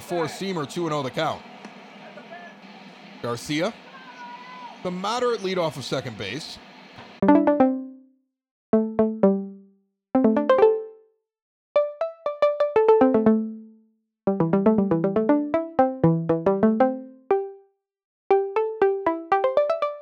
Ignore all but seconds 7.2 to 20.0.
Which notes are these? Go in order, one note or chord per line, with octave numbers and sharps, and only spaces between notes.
G3
D4
E4
D4
C4
A3
A3
G3
C4
A3
D4
C5
G4
A4
D5
E5
D5
D5
D5
A4
A4
C4
A3
A3
G3
E3
G3
A3
G3
E3
G3
A3
D4
E4
C4
E3
E3
G3
A3
C4
G4
G4
A4
G4
E4
G4
C5
D5
E5
D5